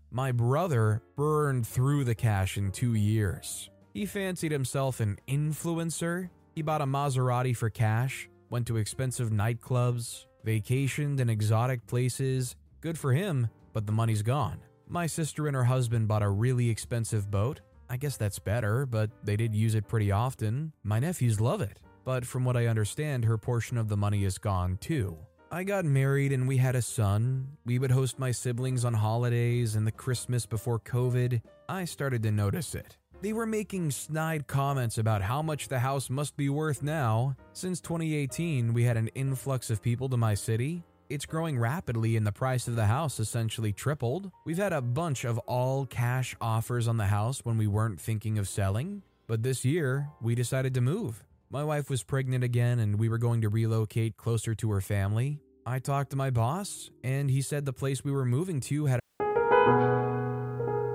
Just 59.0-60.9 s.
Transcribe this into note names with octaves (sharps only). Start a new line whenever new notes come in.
G#4
A#4
G#4 B4
B2 G#4 B4
A#4
G#4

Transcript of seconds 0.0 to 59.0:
My brother burned through the cash in two years. He fancied himself an influencer. He bought a Maserati for cash, went to expensive nightclubs, vacationed in exotic places. Good for him, but the money's gone. My sister and her husband bought a really expensive boat. I guess that's better, but they did use it pretty often. My nephews love it, but from what I understand, her portion of the money is gone too. I got married and we had a son. We would host my siblings on holidays and the Christmas before COVID. I started to notice it. They were making snide comments about how much the house must be worth now. Since 2018, we had an influx of people to my city. It's growing rapidly and the price of the house essentially tripled. We've had a bunch of all cash offers on the house when we weren't thinking of selling. But this year, we decided to move. My wife was pregnant again and we were going to relocate closer to her family. I talked to my boss, and he said the place we were moving to had